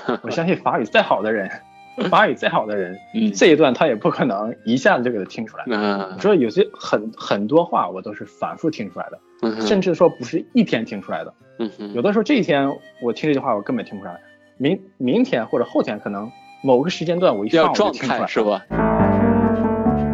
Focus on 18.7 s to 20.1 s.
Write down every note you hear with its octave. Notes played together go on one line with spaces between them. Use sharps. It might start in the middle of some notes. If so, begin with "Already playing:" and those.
Already playing: A1 G#3
A3
G2
A#3
A3
A3
D2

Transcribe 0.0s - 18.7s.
我相信法语再好的人，法语再好的人，这一段他也不可能一下子就给他听出来。你说有些很很多话我都是反复听出来的。甚至说不是一天听出来的，嗯有的时候这一天我听这句话我根本听不出来，明明天或者后天可能某个时间段我一放我就听出来是吧？